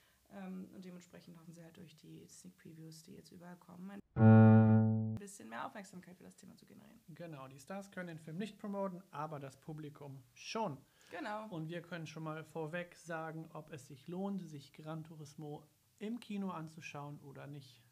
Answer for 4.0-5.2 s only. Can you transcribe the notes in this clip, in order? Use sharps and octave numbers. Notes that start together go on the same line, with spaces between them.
A2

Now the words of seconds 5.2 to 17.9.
bisschen mehr Aufmerksamkeit für das Thema zu generieren. Genau, die Stars können den Film nicht promoten, aber das Publikum schon. Genau. Und wir können schon mal vorweg sagen, ob es sich lohnt, sich Gran Turismo im Kino anzuschauen oder nicht.